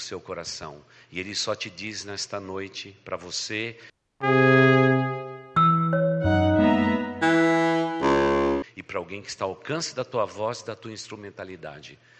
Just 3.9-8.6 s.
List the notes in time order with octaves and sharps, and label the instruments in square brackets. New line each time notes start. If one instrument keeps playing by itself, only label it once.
[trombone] C3 [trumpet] G#4
[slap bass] E3 [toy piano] E6
[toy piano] C#5
[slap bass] F#2 [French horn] D#4 [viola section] F#5
[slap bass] G#3 A#3 [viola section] B3 E5 A#5
[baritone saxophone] E3
C#2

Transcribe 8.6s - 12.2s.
e para alguém que está ao alcance da tua voz e da tua instrumentalidade: